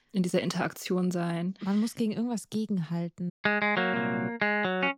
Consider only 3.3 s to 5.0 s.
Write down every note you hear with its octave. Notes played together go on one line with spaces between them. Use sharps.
G#3
G#3
F#3 A#3
C2 A#2 F#3
G#3
F#3
C#4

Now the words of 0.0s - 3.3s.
in dieser Interaktion sein. Man muss gegen irgendwas gegenhalten.